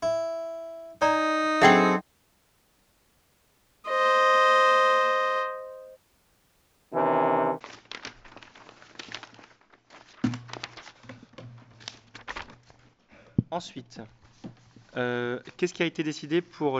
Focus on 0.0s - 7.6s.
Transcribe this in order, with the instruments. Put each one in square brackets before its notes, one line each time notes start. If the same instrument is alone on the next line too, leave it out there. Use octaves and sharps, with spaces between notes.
[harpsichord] E4
[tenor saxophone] D#4 [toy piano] D5 A#5 [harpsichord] G#5
[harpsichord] F#3 B4 [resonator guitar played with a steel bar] C4 G#4 A4 [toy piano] E5 F#5 G5
[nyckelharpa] C5 D#5
[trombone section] C3 D#3 E3 C#4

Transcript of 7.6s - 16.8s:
Ensuite, euh, qu'est-ce qui a été décidé pour